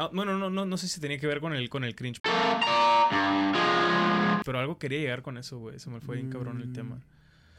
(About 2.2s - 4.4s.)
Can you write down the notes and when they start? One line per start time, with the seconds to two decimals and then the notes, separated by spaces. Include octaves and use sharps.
2.26 A#3 A4
2.63 D5 A#5
3.12 G2
3.54 F3 G#3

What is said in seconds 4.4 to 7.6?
pero algo quería llegar con eso, güey. Se me fue bien cabrón el Mm. tema.